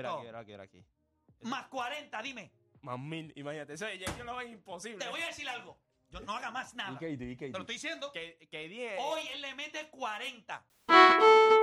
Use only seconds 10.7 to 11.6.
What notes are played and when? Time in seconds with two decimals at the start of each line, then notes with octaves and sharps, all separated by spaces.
10.89 E4 F#4
11.20 A4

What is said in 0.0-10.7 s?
Era aquí, era aquí, era aquí. Más 40, dime. Más mil, imagínate. Eso ya yo lo veo imposible. Te voy a decir algo. Yo no haga más nada. Y KD, y Te lo estoy diciendo. Que, que 10. Hoy él le mete 40.